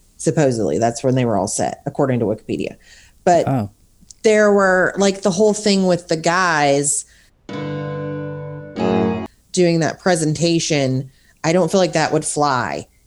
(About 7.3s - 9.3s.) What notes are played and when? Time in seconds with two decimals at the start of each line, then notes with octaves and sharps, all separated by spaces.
7.49 G2 D3
8.76 F#2 A2 E4 G#4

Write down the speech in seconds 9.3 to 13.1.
doing that presentation. I don't feel like that would fly